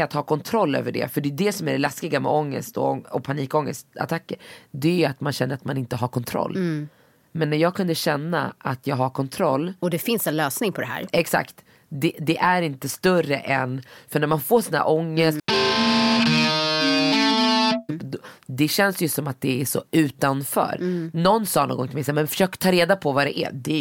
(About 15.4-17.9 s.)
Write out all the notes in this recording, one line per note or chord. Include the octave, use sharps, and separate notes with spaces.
A3 G4 C5
A#3
D#3
C#4
A3
B3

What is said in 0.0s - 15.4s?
att ha kontroll över det, för det är det som är det läskiga med ångest och, och panikångestattacker, det är att man känner att man inte har kontroll. Men när jag kunde känna att jag har kontroll, Och det finns en lösning på det här. exakt, det, det är inte större än, för när man får sån här ångest,